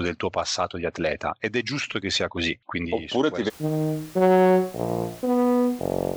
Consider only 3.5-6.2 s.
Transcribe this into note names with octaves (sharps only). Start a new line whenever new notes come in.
D#3
F#3
A#1
B3
F#1